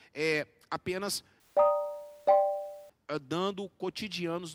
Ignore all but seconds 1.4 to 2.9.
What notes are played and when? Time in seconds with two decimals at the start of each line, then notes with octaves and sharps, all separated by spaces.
1.57 D5 G5 A#5 D#6
2.27 D5 G5 C6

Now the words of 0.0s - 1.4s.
É apenas